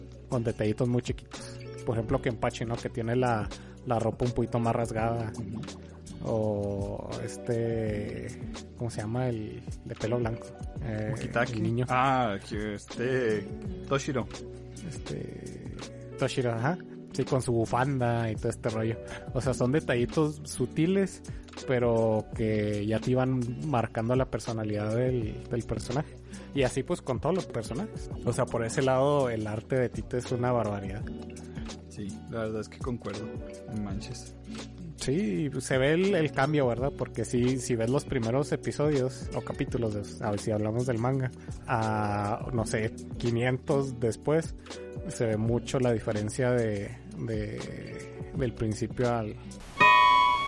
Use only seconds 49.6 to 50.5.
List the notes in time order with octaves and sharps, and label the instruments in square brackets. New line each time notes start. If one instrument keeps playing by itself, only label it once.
[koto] D#5 [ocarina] B5 [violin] C#6